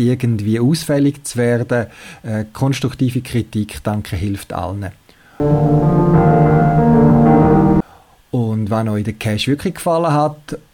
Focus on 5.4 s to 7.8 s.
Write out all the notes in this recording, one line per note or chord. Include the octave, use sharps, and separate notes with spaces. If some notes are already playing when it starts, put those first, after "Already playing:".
Already playing: D3
D#2
D3
F3
F3
D#2
D3
D#2
D#2
A#3
D3
D#2
D#3
C2